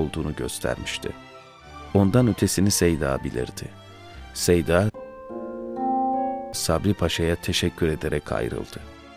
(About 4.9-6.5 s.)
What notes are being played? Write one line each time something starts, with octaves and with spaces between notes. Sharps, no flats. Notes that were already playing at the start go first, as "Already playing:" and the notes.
C5
A#2
C4
C#5